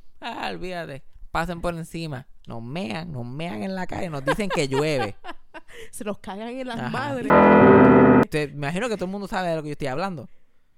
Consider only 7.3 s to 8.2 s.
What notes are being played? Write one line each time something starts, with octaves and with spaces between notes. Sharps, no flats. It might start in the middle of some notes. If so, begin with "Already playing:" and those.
Already playing: E1 E2
C3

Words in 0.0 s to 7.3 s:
ah, olvídate, pasen por encima, nos mean, nos mean en la calle, nos dicen que llueve. Se nos cagan en las Ajá, madres.